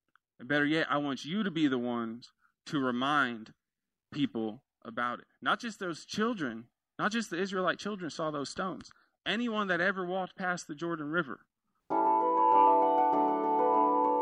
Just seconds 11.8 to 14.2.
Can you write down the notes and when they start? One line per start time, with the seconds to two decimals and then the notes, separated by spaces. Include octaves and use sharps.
11.90 G3 C#4 E4 A4
12.06 A4
12.21 B4
12.37 C#5
12.52 G3 D4 D5
12.66 E5
12.82 F#5
12.98 F#5
13.12 F#3 A3 D4 A4
13.28 A4
13.44 A4
13.59 B4
13.74 A3 D4
14.04 C#5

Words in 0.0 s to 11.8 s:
And better yet, I want you to be the ones to remind people about it. Not just those children, not just the Israelite children saw those stones. Anyone that ever walked past the Jordan River